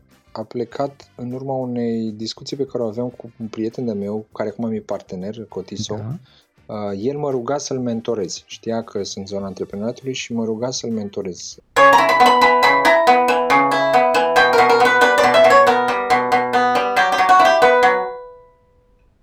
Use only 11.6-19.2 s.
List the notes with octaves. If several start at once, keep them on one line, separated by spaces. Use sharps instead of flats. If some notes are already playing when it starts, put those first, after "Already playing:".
C#3 C#5
A#5
E4
B5
B3
B5
E3 B5
C#3 B5
E4 A#5
B3
E3
C#3
E4
B3
E3
B2 G5
A#4
B2
A#4
B3 B4
G3 B4
D5
B2
E5
B2
C#5
B3 A#4
G3
B2
B2
B3
G3
F#3 G4
G4
F#3
F#4
E4
G4
B3 B4
F#3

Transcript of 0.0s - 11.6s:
a plecat în urma unei discuții pe care o aveam cu un prieten de meu, care acum mi-e partener, Cotiso. Da. Uh, el mă ruga să-l mentorez. Știa că sunt zona antreprenoriatului și mă ruga să-l mentorez.